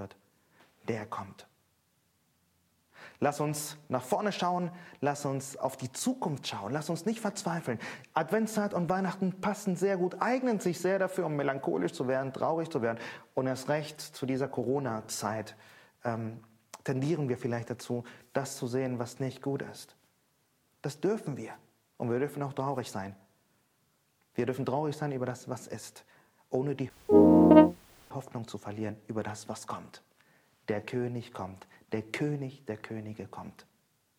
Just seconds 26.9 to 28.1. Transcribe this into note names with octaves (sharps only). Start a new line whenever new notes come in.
F2 F3 A#3 D#4 G#4
D#4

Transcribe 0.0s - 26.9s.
wird, der kommt. Lass uns nach vorne schauen, lass uns auf die Zukunft schauen, lass uns nicht verzweifeln. Adventszeit und Weihnachten passen sehr gut, eignen sich sehr dafür, um melancholisch zu werden, traurig zu werden. Und erst recht zu dieser Corona-Zeit ähm, tendieren wir vielleicht dazu, das zu sehen, was nicht gut ist. Das dürfen wir. Und wir dürfen auch traurig sein. Wir dürfen traurig sein über das, was ist, ohne die